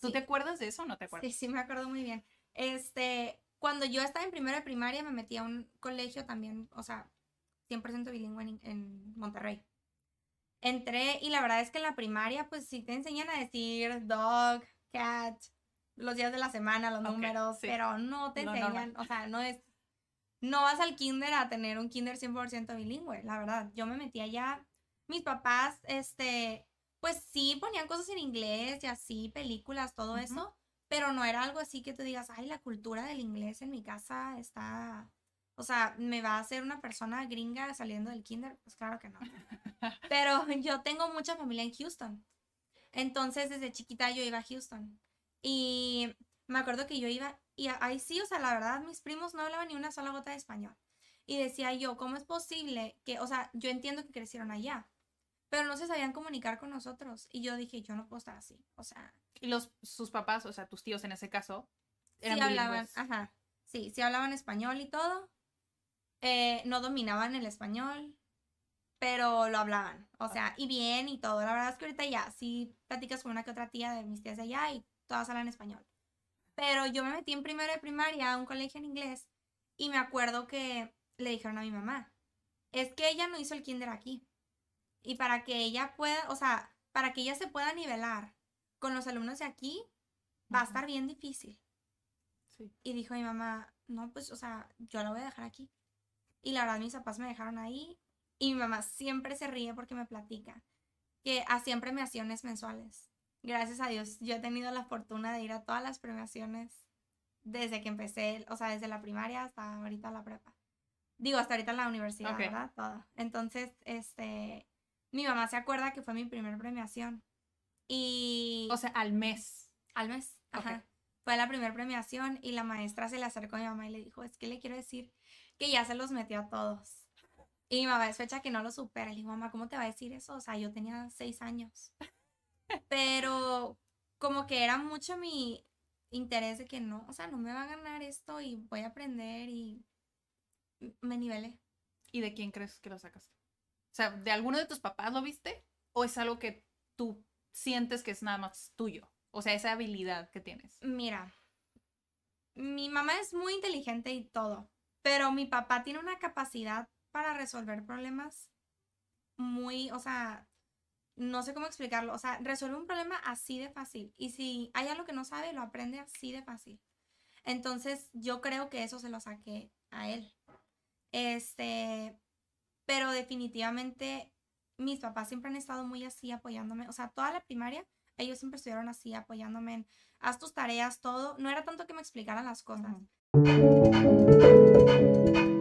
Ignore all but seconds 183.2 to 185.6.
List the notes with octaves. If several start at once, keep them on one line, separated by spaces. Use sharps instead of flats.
D3
A3 C#4
A2
G#3 C#4
D3 A4
B4
G#3 B3 A4
C#3 B4
G#3 C#4
E3